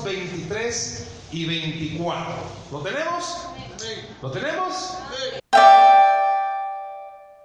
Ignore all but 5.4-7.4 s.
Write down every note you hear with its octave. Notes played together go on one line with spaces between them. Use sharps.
D5 E5 G5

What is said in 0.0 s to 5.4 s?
23 y 24. ¿Lo tenemos? ¿Lo tenemos?